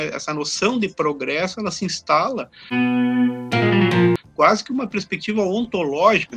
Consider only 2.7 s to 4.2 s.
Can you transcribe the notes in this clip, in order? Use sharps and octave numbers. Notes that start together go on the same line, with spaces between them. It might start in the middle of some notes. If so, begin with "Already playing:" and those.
Already playing: B2 B3
A#2 A#3
G#3
G3
F#3
A#2 F3